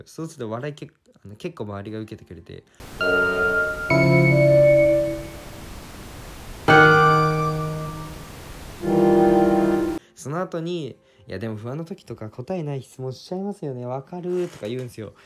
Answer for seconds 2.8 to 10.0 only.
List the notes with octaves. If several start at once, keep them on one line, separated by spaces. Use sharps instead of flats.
F#2 A4 D#5 F6
C#3 F3 E4 C#7
D5
D#3 F#5 D6
D#3 E3 G3 F4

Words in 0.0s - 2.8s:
そうすると笑いけあの結構周りが受けてくれて